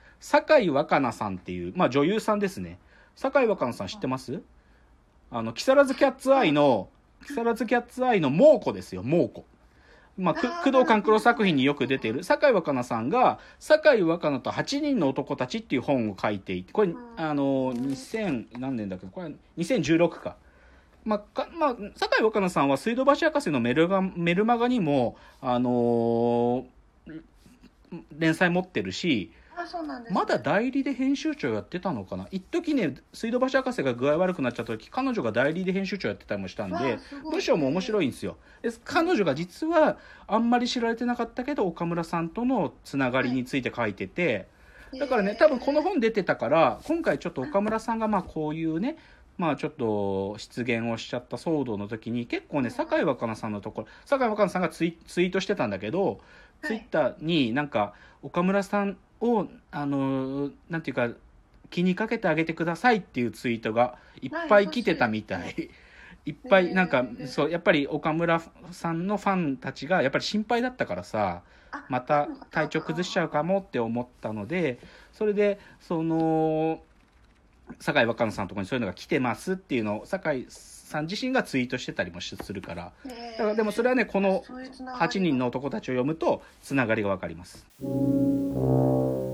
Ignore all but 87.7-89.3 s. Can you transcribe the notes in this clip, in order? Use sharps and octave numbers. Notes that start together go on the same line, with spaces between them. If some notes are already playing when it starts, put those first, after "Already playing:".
B1 C3 C#4
C2